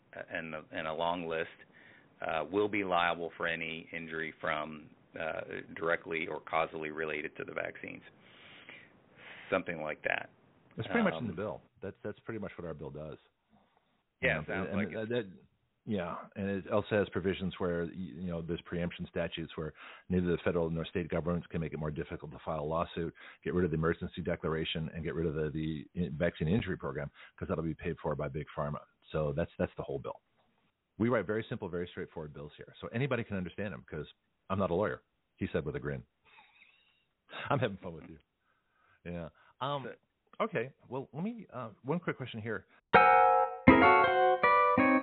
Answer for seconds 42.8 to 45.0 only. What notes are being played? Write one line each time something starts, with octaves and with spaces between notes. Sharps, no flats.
A#4 C5 F#5 G#5 E6
C4 E4 G#4 A#4
F#4 A4 C#5 F5
F#4 C5
B4 D5
C4 D#4 C#5